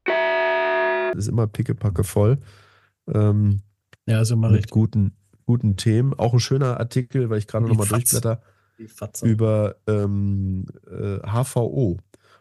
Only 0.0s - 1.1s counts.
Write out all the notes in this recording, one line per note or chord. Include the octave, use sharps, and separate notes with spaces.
F#4 E5